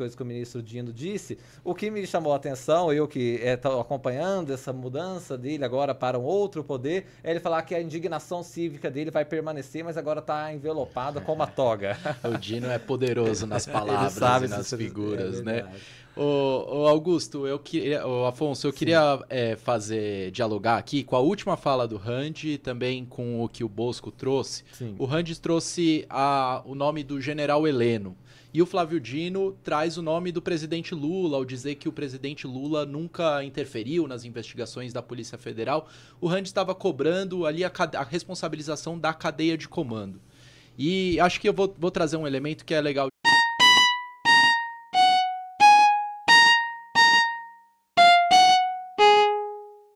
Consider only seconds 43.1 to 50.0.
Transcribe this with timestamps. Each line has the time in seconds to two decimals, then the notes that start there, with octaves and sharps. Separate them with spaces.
43.25 A#5
43.60 B5
44.26 A#5
44.95 F#5
45.61 G#5
46.28 A#5
46.96 A#5
47.97 F5
48.31 F#5
48.99 G#4